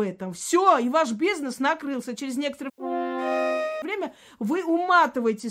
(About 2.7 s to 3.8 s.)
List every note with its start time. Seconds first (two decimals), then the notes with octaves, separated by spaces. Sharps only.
2.80 C4 F4
3.23 D#5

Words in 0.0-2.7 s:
этом. Все, и ваш бизнес накрылся. Через некоторое